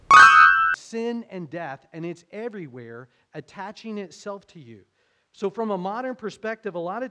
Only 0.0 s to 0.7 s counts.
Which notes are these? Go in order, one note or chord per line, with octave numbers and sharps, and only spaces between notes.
C#6 D#6 E6 F#6 G6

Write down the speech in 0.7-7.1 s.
sin and death, and it's everywhere, attaching itself to you. So, from a modern perspective, a lot of